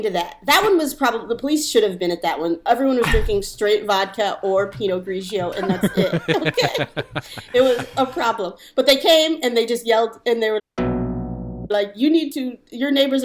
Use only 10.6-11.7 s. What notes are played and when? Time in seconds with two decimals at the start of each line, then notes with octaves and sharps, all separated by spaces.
10.78 A#1 B2 F#3 B3 E5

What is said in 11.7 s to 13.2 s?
like you need to your neighbors